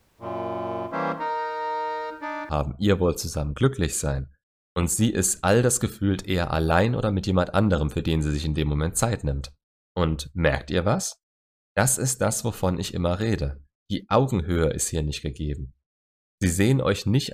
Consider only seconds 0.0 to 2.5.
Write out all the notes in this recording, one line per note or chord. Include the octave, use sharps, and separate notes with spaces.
F#2 A#2
E3 G3 A#3 C#4 C5 E5
D#4 A#4
D4 D#4 D5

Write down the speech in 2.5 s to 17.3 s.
haben, ihr wollt zusammen glücklich sein. Und sie ist all das gefühlt eher allein oder mit jemand anderem, für den sie sich in dem Moment Zeit nimmt. Und merkt ihr was? Das ist das, wovon ich immer rede. Die Augenhöhe ist hier nicht gegeben. Sie sehen euch nicht